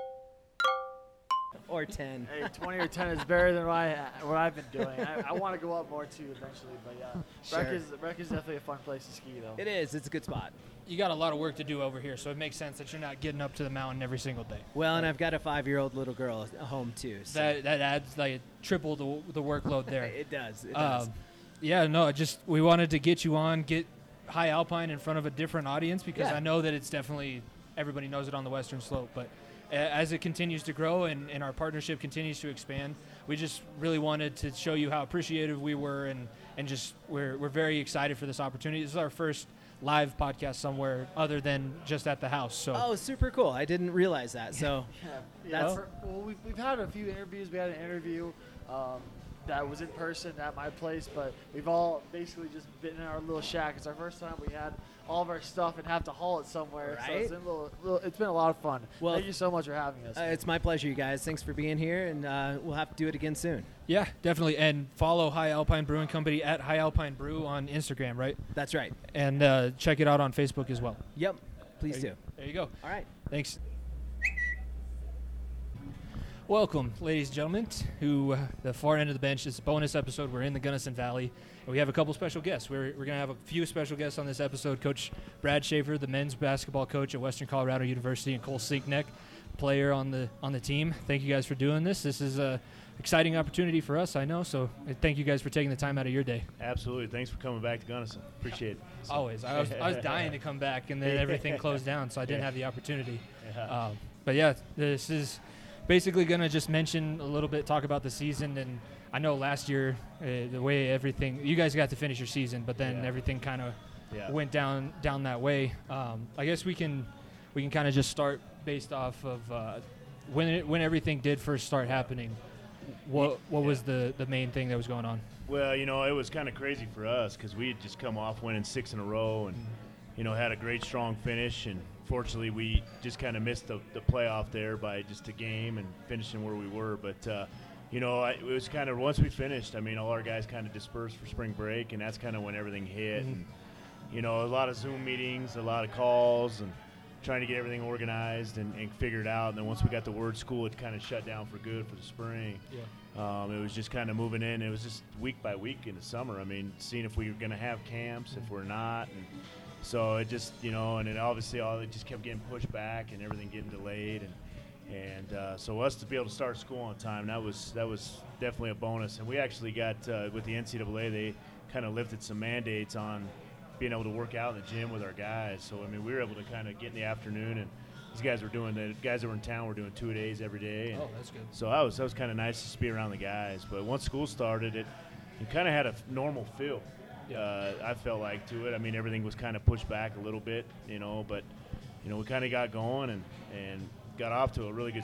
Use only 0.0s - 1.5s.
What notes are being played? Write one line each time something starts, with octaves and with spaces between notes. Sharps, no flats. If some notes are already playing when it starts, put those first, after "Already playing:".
Already playing: C5 G5
F6
C5 G5 D6
C6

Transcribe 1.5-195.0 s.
or 10. Hey, 20 or 10 is better than what, I, what I've been doing. I, I want to go up more too eventually, but yeah, Sure. Breck is Breck is definitely a fun place to ski though. It is. It's a good spot. You got a lot of work to do over here, so it makes sense that you're not getting up to the mountain every single day. Well, and I've got a five year old little girl at home too. So That that adds like a triple the the workload there. it does. It does. Um, yeah, no, just we wanted to get you on, get High Alpine in front of a different audience because Yeah. I know that it's definitely everybody knows it on the Western Slope, but a- as it continues to grow and, and our partnership continues to expand, we just really wanted to show you how appreciative we were and, and just we're, we're very excited for this opportunity. This is our first live podcast somewhere other than just at the house. So Oh, super cool! I didn't realize that. So Yeah, That's- well, we've, we've had a few interviews. We had an interview um, that was in person at my place, but we've all basically just been in our little shack. It's our first time we had all of our stuff and have to haul it somewhere. So it's Right? been, a little, little, it's been a lot of fun. Well- Thank you so much for having us. uh, it's my pleasure, you guys. Thanks for being here, and uh, we'll have to do it again soon. yeah, definitely. And follow High Alpine Brewing Company at High Alpine Brew on Instagram, right? That's right. And uh, check it out on Facebook as well. Yep. Please There do. you- There you go. All right. Thanks. Welcome, ladies and gentlemen, to uh, the far end of the bench. It's a bonus episode. We're in the Gunnison Valley, and we have a couple special guests. We're, we're going to have a few special guests on this episode. Coach Brad Schaefer, the men's basketball coach at Western Colorado University, and Cole Sinkneck, player on the on the team. Thank you guys for doing this. This is a exciting opportunity for us, I know. So thank you guys for taking the time out of your day. Absolutely. Thanks for coming back to Gunnison. Appreciate it. So- Always. I was, I was dying to come back, and then everything closed down, so I didn't have the opportunity. Um, but yeah, this is basically going to just mention a little bit, talk about the season. And I know last year, uh, the way everything, you guys got to finish your season, but then Yeah. everything kind of Yeah. went down down that way. Um, I guess we can we can kind of just start based off of uh, when it, when everything did first start happening. What what was the the main thing that was going on? Well, you know, it was kind of crazy for us because we had just come off winning six in a row and, you know, had a great, strong finish. And fortunately, we just kind of missed the, the playoff there by just a game and finishing where we were. But, uh, you know, I, it was kind of once we finished, I mean, all our guys kind of dispersed for spring break, and that's kind of when everything hit. And, you know, a lot of Zoom meetings, a lot of calls, and trying to get everything organized and, and figured out. And then once we got the word school, it kind of shut down for good for the spring. Yeah. Um, it was just kind of moving in. It was just week by week in the summer. I mean, seeing if we were going to have camps, if we're not, and so it just you know, and then obviously all it just kept getting pushed back and everything getting delayed, and and uh, so us to be able to start school on time that was that was definitely a bonus. And we actually got uh, with the NCAA, they kind of lifted some mandates on being able to work out in the gym with our guys. So I mean, we were able to kind of get in the afternoon and. These guys were doing the guys that were in town were doing two days every day. And, Oh, that's good. so that was that was kind of nice to be around the guys. But once school started, it you kind of had a normal feel. Uh, I felt like to it. I mean, everything was kind of pushed back a little bit, you know. But you know, we kind of got going and and got off to a really good